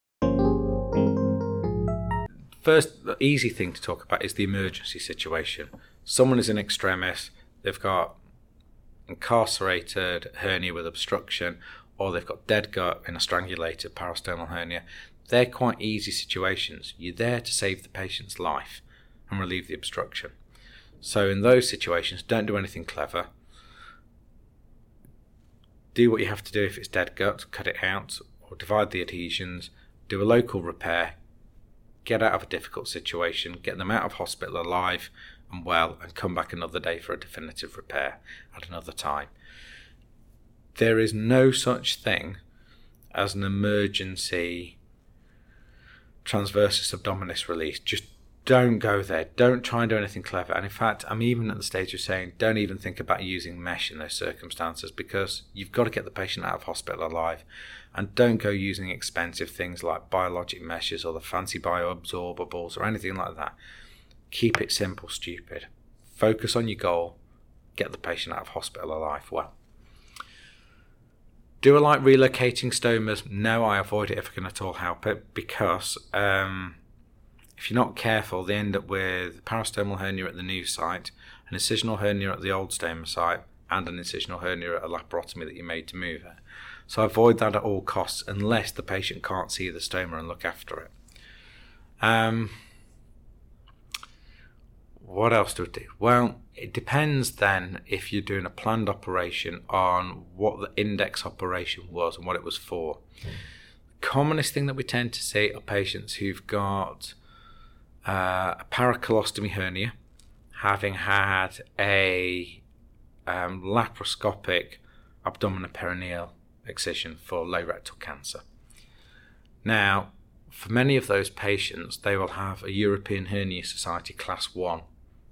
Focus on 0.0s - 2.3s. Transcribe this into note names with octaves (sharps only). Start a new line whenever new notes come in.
G1 G2 F3 A#3 C#4 C5
G4
G#4
G2 E3 G#3 C4 A#4
A#4
C5
A#4
A#1 G#2 F3 G#4
E5
A#5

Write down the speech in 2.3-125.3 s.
first, the easy thing to talk about is the emergency situation. Someone is in extremis, they've got incarcerated hernia with obstruction, or they've got dead gut in a strangulated parastomal hernia. They're quite easy situations. You're there to save the patient's life and relieve the obstruction. So, in those situations, don't do anything clever. Do what you have to do if it's dead gut, cut it out, or divide the adhesions, do a local repair, get out of a difficult situation, get them out of hospital alive and well, and come back another day for a definitive repair at another time. There is no such thing as an emergency transversus abdominis release. Just don't go there. Don't try and do anything clever. And in fact, I'm even at the stage of saying don't even think about using mesh in those circumstances because you've got to get the patient out of hospital alive. And don't go using expensive things like biologic meshes or the fancy bioabsorbables or anything like that. Keep it simple, stupid. Focus on your goal. Get the patient out of hospital alive. Well, do I like relocating stomas? No, I avoid it if I can at all help it because. Um, if you're not careful, they end up with parastomal hernia at the new site, an incisional hernia at the old stoma site, and an incisional hernia at a laparotomy that you made to move it. So avoid that at all costs unless the patient can't see the stoma and look after it. Um, what else do we do? Well, it depends then if you're doing a planned operation on what the index operation was and what it was for. Mm. Commonest thing that we tend to see are patients who've got uh, a paracolostomy hernia, having had a um, laparoscopic abdominoperineal excision for low rectal cancer. Now, for many of those patients, they will have a European Hernia Society Class 1